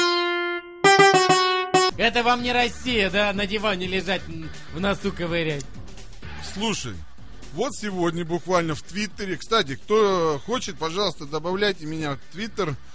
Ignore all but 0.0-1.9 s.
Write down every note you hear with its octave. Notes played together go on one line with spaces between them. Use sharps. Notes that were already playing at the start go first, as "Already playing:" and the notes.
Already playing: F4
G4
G4
F#4
F#4
F#4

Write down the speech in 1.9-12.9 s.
Это вам не Россия, да, на диване лежать, в носу ковырять. Слушай, вот сегодня буквально в Твиттере. Кстати, кто хочет, пожалуйста, добавляйте меня в Твиттер.